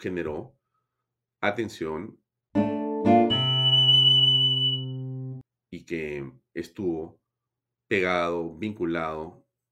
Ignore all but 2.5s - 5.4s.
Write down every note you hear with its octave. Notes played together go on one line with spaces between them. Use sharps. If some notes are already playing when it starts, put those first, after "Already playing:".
A3 D4
A#3 D4 F4
C3 F#7